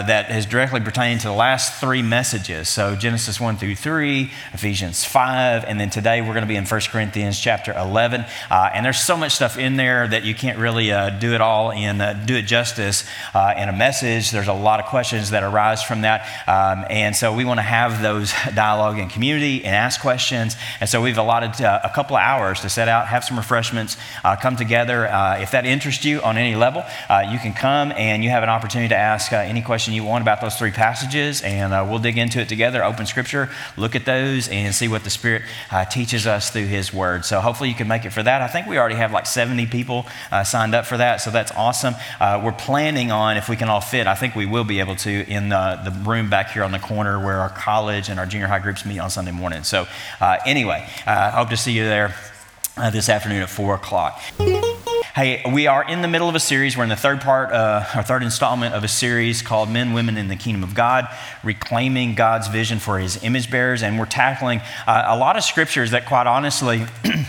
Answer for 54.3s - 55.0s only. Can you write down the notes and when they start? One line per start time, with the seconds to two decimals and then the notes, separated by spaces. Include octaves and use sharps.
54.39 F#2 G#4
54.47 F#4
54.54 G#4
54.63 A#4
54.87 A#4